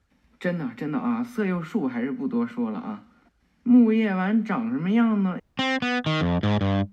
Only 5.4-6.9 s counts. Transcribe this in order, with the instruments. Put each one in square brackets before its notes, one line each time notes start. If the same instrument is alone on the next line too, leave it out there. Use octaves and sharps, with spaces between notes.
[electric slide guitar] C4
B3
D#3
F2
G#2
G2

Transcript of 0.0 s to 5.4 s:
真的，真的啊！色诱术还是不多说了啊。木叶丸长什么样呢？